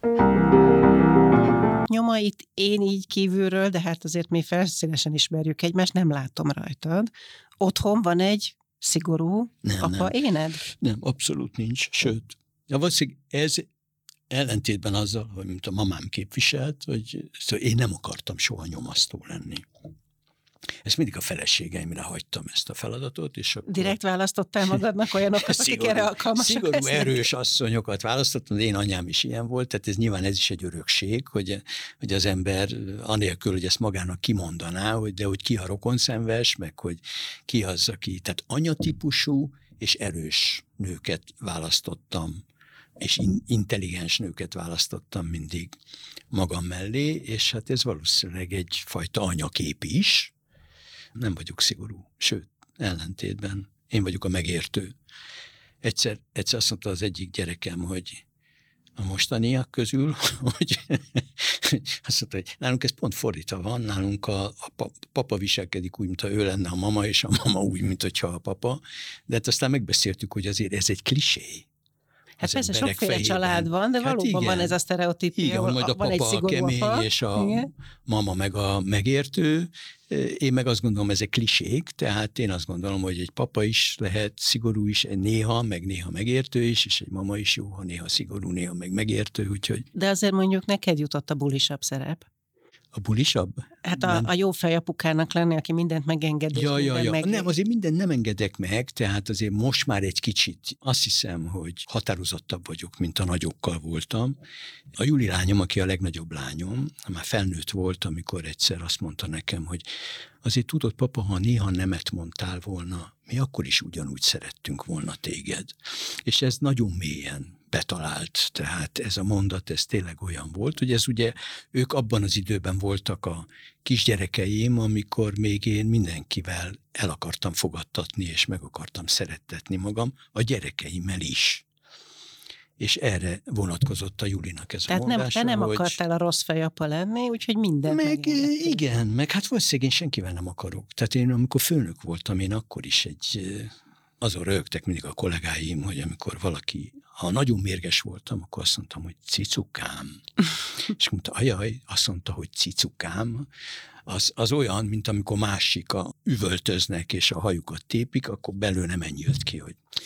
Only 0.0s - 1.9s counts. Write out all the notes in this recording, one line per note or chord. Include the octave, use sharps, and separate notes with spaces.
A#3
C2
E3
C3
A#3
C2
E3
C3
A#2
A#2
A3